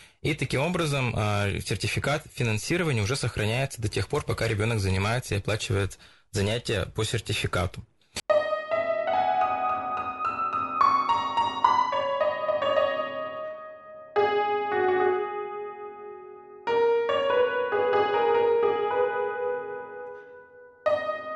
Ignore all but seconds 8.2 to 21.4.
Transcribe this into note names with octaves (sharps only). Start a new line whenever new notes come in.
D#5
E5
F#5
G#5
D#6
D#6
D#6
E6
D#6
C#6
A#5
A#5
B5
C#5
D#5
D#5
C#5
D#5
G#4
F#4
F#4
G#4
A#4
C#5
B4
G#4
G#4
A#4
A#4
G#4
B4
D#5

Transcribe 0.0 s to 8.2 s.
и таким образом а, сертификат финансирования уже сохраняется до тех пор, пока ребенок занимается и оплачивает занятия по сертификату.